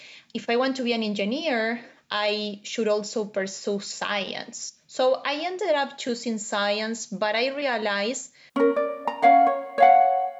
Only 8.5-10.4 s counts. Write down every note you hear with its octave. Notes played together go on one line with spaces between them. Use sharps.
C#4 A#4
D5
A#5
C#4 C#5 F5 F#5
C#5
C#5 F5 F#5